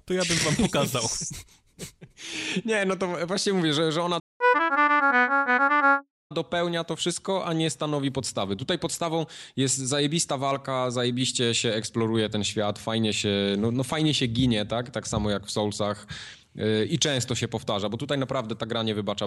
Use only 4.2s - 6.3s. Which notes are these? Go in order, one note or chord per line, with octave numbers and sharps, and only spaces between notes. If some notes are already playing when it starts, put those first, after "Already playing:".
B4
D4
E4
C#4
D4
D4
C#4
B3
C#4
B3
C#4
D4
C#4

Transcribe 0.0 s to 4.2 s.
to ja bym wam pokazał. Nie, no to właśnie mówię, że, że ona